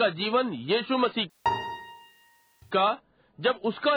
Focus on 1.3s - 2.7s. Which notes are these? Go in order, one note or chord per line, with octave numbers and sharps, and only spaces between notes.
A#5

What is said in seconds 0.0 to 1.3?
का जीवन यीशु मसीह